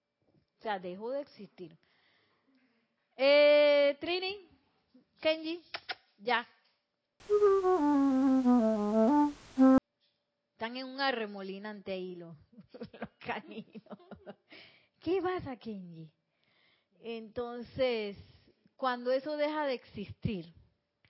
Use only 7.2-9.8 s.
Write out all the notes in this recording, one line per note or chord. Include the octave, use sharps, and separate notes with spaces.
G#4
G#4
G4
F#4
D4
C#4
C4
C#4
C4
B3
A3
G#3
A3
D4
C4